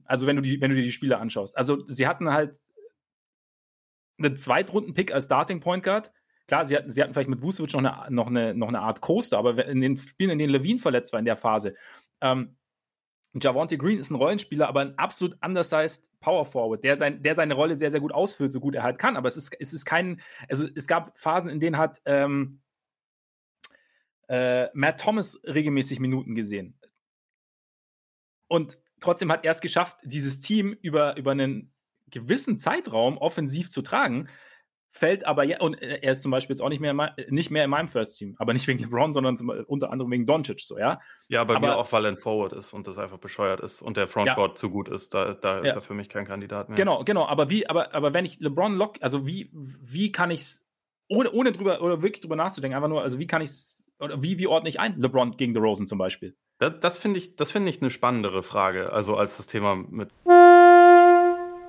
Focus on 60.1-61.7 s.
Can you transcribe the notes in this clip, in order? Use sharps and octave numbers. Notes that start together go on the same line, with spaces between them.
F4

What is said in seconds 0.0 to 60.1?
Also wenn du die, wenn du dir die Spiele anschaust. Also sie hatten halt einen Zweitrunden-Pick als Starting Point Guard. Klar, sie hatten, sie hatten vielleicht mit Vucevic noch eine, noch eine, noch eine Art Coaster, aber in den Spielen, in denen Levine verletzt war in der Phase, ähm, Javonte Green ist ein Rollenspieler, aber ein absolut undersized Power Forward, der, sein, der seine Rolle sehr, sehr gut ausfüllt, so gut er halt kann. Aber es ist, es ist kein, also es gab Phasen, in denen hat ähm, äh, Matt Thomas regelmäßig Minuten gesehen. Und trotzdem hat er es geschafft, dieses Team über, über einen gewissen Zeitraum offensiv zu tragen. Fällt aber ja, und er ist zum Beispiel jetzt auch nicht mehr, mein, nicht mehr in meinem First Team, aber nicht wegen LeBron, sondern zum, unter anderem wegen Doncic, so, ja. Ja, bei aber, mir auch, weil er ein Forward ist und das einfach bescheuert ist und der Frontcourt ja. zu gut ist, da, da ist ja. er für mich kein Kandidat mehr. Genau, genau, aber wie, aber, aber wenn ich LeBron lock, also wie, wie kann ich's, ohne, ohne drüber, oder wirklich drüber nachzudenken, einfach nur, also wie kann ich's, oder wie, wie ordne ich ein? LeBron gegen The Rosen zum Beispiel. Das, das finde ich, das finde ich eine spannendere Frage, also als das Thema mit